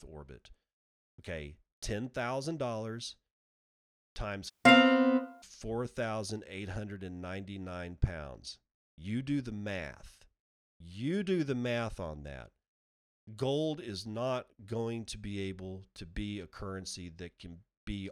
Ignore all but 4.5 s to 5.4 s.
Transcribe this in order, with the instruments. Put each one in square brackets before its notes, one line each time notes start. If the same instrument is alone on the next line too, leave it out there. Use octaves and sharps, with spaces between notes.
[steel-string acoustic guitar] B3 C4 [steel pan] F5